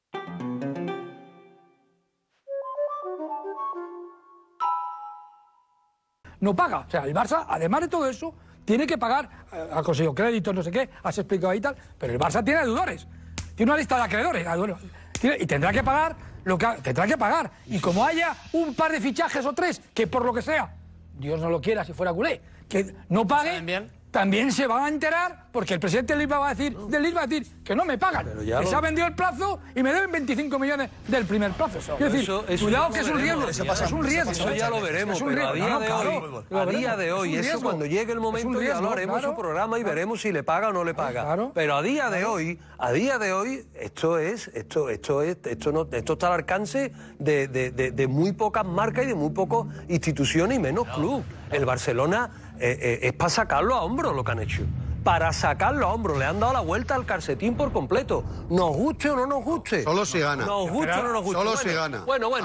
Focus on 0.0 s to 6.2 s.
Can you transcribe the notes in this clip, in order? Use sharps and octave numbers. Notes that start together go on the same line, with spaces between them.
G4
F2
B2
C#3
F3
G4
C#5
C6
D5
D6
F#4
D#4
A5
G4
C#6
F4
G#5 A#5 B5 E6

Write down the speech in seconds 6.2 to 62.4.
no paga. O sea, el Barça, además de todo eso, tiene que pagar, eh, ha conseguido créditos, no sé qué, has explicado ahí y tal, pero el Barça tiene deudores. Tiene una lista de acreedores. ah, tiene- y tendrá que pagar lo que tendrá que pagar. Y como haya un par de fichajes o tres, que por lo que sea, Dios no lo quiera si fuera culé, que no paguen, también se van a enterar porque el presidente del LIS va a decir, del LIS va a decir que no me pagan, ya que lo- se ha vendido el plazo y me deben 25 millones del primer plazo. Quiero decir, Eso- eso cuidado ya que es un riesgo, eso es un eso riesgo. Eso ya lo veremos, Es un pero a día de hoy, a día de Es hoy, un eso cuando llegue el Es un momento ya riesgo, lo haremos claro. su programa y veremos si le paga o no le paga. Pero a día de hoy, a día de hoy, esto es, esto, esto es, esto no, esto está al alcance de, de- de- de muy pocas marcas y de muy pocas instituciones y menos club. El Barcelona eh, eh, es para sacarlo a hombros lo que han hecho. Para sacarlo a hombros. Le han dado la vuelta al calcetín por completo. Nos guste o no nos guste. Solo si gana. Nos guste o no nos guste. Solo Bueno, si gana. Bueno, bueno.